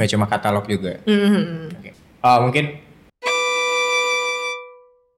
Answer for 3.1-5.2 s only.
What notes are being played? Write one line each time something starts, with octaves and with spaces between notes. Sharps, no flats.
B4 D6